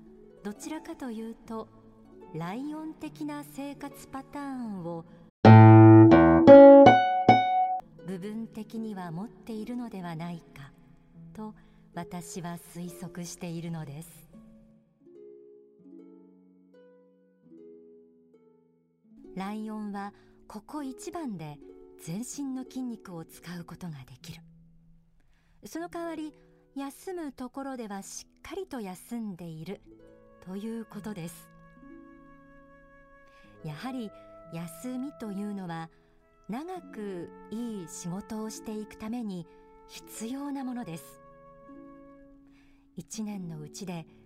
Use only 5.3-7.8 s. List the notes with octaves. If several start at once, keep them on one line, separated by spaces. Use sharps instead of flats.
A2
E2
C#4
F#5
F#5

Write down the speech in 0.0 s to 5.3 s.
どちらかというとライオン的な生活パターンを